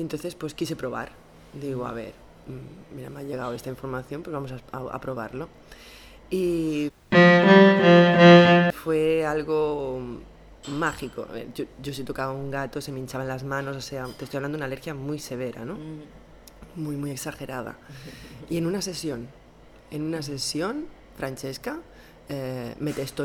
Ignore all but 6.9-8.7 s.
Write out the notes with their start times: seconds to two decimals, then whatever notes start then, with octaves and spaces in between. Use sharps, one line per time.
7.12 F3
7.46 G3
7.82 F3
8.17 F3